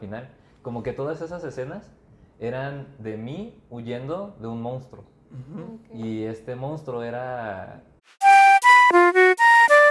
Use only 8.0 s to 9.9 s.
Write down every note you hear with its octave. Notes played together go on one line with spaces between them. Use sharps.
G5
B5
F4
F#4
A#5
D5